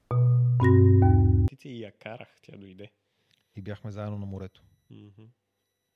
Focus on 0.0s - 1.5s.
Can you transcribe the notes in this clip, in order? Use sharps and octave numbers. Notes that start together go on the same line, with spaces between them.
B2
G2 C4 F#4 A#6
D#2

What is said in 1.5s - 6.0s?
и я карах, тя дойде. И бяхме заедно на морето. Мгм.